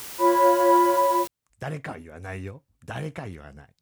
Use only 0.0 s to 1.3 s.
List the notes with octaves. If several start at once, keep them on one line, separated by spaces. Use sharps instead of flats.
F4 C#5 B5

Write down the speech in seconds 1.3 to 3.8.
誰かは言わないよ。誰か言わない。